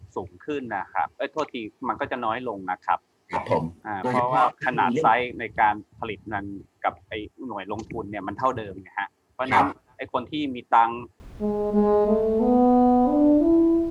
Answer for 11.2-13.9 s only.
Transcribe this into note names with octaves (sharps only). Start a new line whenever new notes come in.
G#3
G#3
A3
B3
D4
E4